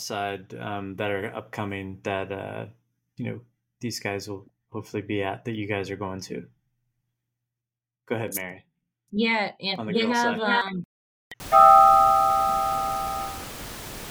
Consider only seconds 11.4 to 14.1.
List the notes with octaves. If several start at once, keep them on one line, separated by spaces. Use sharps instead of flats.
E5 G5 D#6 E6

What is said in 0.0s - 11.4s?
side um, that are upcoming that uh, you know these guys will hopefully be at that you guys are going to? Go ahead mary. Yeah, yeah we have um,